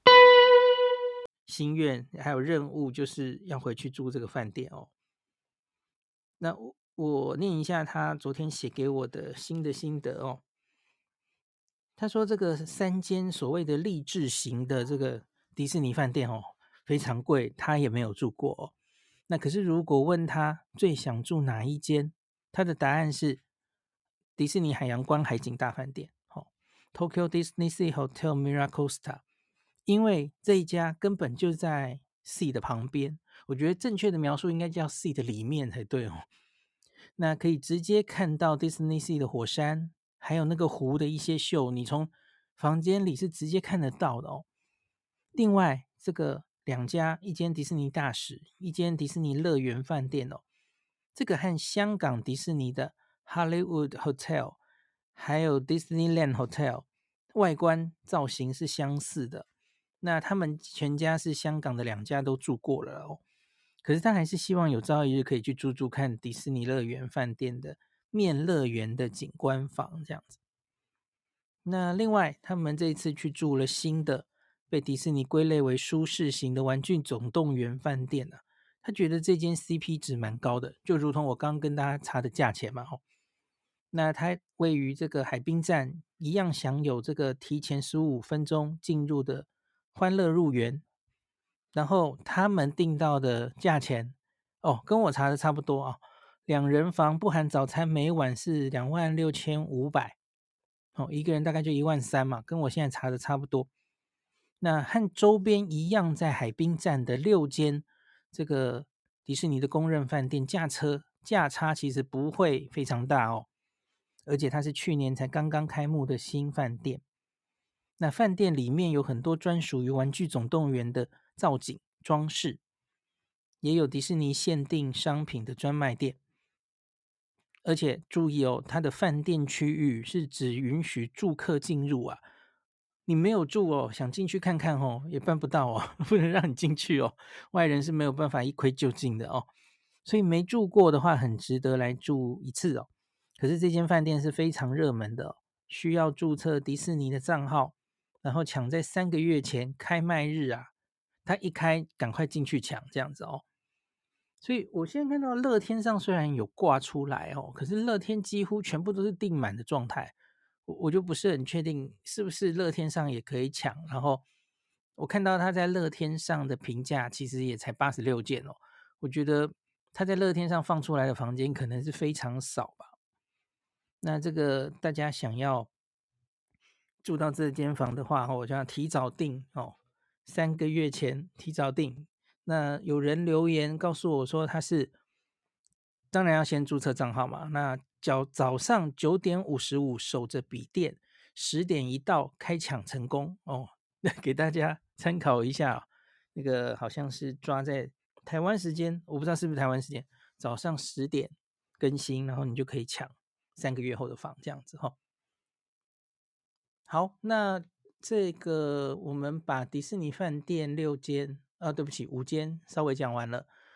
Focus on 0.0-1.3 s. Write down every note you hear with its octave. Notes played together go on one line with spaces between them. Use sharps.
B4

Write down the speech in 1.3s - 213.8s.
心愿还有任务就是要回去住这个饭店哦。那我我念一下他昨天写给我的新的心得哦。他说这个三间所谓的励志型的这个迪士尼饭店哦，非常贵，他也没有住过哦。那可是，如果问他最想住哪一间，他的答案是迪士尼海洋观海景大饭店，哦，Tokyo Disney Sea Hotel Miracosta，因为这一家根本就在 Sea 的旁边，我觉得正确的描述应该叫 Sea 的里面才对哦。那可以直接看到 Disney Sea 的火山，还有那个湖的一些秀，你从 房间里是直接看得到的哦。另外，这个。两家，一间迪士尼大使，一间迪士尼乐园饭店哦。这个和香港迪士尼的 Hollywood Hotel 还有 Disneyland Hotel 外观造型是相似的。那他们全家是香港的两家都住过了哦。可是他还是希望有朝一日可以去住住看迪士尼乐园饭店的面乐园的景观房这样子。那另外，他们这一次去住了新的。被迪士尼归类为舒适型的玩具总动员饭店呢、啊，他觉得这间 CP 值蛮高的，就如同我刚刚跟大家查的价钱嘛，吼。那它位于这个海滨站，一样享有这个提前十五分钟进入的欢乐入园，然后他们订到的价钱哦，跟我查的差不多啊，两人房不含早餐，每晚是两万六千五百，哦，一个人大概就一万三嘛，跟我现在查的差不多。那和周边一样，在海滨站的六间这个迪士尼的公认饭店价车价差其实不会非常大哦，而且它是去年才刚刚开幕的新饭店。那饭店里面有很多专属于玩具总动员的造景装饰，也有迪士尼限定商品的专卖店。而且注意哦，它的饭店区域是只允许住客进入啊。你没有住哦，想进去看看哦，也办不到哦， 不能让你进去哦，外人是没有办法一窥究竟的哦。所以没住过的话，很值得来住一次哦。可是这间饭店是非常热门的，需要注册迪士尼的账号，然后抢在三个月前开卖日啊，他一开赶快进去抢这样子哦。所以我现在看到乐天上虽然有挂出来哦，可是乐天几乎全部都是订满的状态。我我就不是很确定是不是乐天上也可以抢，然后我看到他在乐天上的评价其实也才八十六件哦，我觉得他在乐天上放出来的房间可能是非常少吧。那这个大家想要住到这间房的话，我就要提早订哦，三个月前提早订。那有人留言告诉我说他是，当然要先注册账号嘛，那。早早上九点五十五守着笔电，十点一到开抢成功哦。那给大家参考一下，那个好像是抓在台湾时间，我不知道是不是台湾时间，早上十点更新，然后你就可以抢三个月后的房这样子哈、哦。好，那这个我们把迪士尼饭店六间啊，对不起五间稍微讲完了。